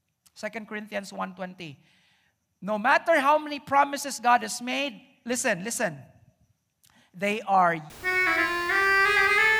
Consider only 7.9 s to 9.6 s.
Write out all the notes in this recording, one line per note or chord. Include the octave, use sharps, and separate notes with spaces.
F#4
E4
F4
G4
G#4
G4
G#4
A4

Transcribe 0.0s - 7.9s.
2 Corinthians 1:20. No matter how many promises God has made, listen, listen. They are